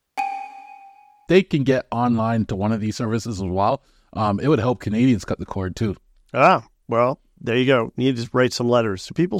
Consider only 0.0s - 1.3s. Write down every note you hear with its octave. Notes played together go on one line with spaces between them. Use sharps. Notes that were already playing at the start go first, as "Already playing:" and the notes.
G5 G#5 D#7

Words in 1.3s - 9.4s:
they can get online to one of these services as well, um, it would help Canadians cut the cord too. Ah, well, there you go. You need to write some letters. Do people